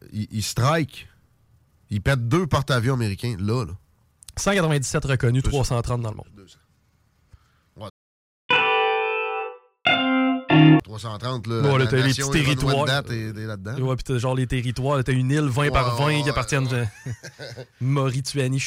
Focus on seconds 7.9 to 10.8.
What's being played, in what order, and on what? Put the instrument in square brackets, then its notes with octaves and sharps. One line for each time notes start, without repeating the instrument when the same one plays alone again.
[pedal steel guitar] G4 A4 B4
C4 F5
D#3 C#4 F4 F5 A5